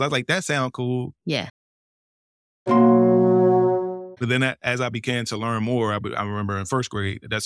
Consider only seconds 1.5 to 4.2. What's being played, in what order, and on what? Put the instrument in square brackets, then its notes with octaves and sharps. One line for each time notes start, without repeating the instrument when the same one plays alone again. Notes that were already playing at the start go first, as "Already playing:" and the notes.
[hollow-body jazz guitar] B1 A#3 C6 [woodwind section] F#3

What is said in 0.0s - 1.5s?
I was like, that sound cool. Yeah.